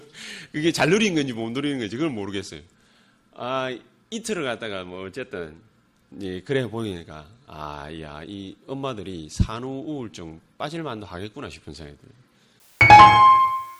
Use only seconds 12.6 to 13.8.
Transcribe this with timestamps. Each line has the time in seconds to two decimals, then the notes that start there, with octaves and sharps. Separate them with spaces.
12.81 C#7
12.90 G#5
12.99 C6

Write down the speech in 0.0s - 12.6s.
그게 잘 누린 건지 못 누리는 건지 그걸 모르겠어요. 아, 이틀을 갔다가 뭐 어쨌든, 예, 그래 보이니까, 아, 야, 이 엄마들이 산후 우울증 빠질 만도 하겠구나 싶은 생각이 들어요.